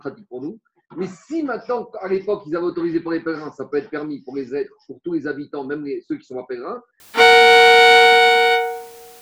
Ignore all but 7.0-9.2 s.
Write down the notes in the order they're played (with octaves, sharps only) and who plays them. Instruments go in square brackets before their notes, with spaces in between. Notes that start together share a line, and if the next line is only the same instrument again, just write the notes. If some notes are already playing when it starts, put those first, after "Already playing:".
[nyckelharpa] A#4 F#5